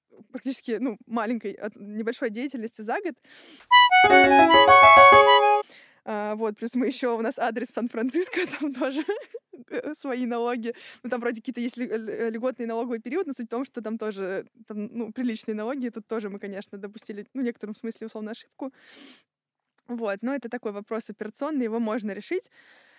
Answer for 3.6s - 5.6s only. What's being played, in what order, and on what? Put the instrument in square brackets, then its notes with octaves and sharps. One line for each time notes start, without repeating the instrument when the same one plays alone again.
[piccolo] B5
F#5
[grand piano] G#4
[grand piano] C#4 F#4 [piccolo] F#5
[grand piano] C#4 F#4
[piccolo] G#5
[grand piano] E4
[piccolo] B5
[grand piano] G#4 C#5
[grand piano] C#5 F#5 [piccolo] C#6
[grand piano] E5 G#5
C#5 F#5
G#4 C#5
[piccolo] B5
G#5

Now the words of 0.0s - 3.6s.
практически ну, маленькой, от небольшой деятельности за год.